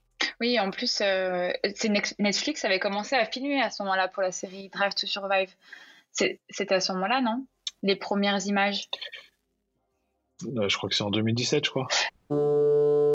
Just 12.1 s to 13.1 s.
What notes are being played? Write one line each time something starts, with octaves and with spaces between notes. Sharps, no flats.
D3